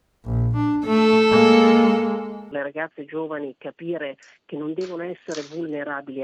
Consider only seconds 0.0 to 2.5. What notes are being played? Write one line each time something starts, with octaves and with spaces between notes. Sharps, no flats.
A#1
D4
A3 A4
G#3 A#3